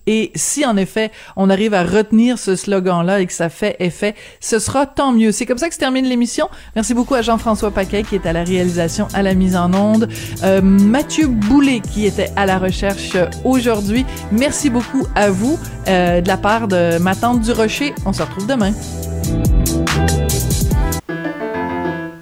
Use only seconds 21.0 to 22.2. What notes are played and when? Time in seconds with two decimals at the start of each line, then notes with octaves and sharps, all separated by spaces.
21.09 E3
21.24 D4
21.40 A3
21.54 F2
21.69 F2
21.85 E3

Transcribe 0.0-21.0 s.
Et si en effet, on arrive à retenir ce slogan-là et que ça fait effet, ce sera tant mieux. C'est comme ça que se termine l'émission. Merci beaucoup à Jean-François Paquet qui est à la réalisation, à la mise en onde. Euh, Mathieu Boulet qui était à la recherche aujourd'hui. Merci beaucoup à vous euh, de la part de ma tante du Rocher. On se retrouve demain.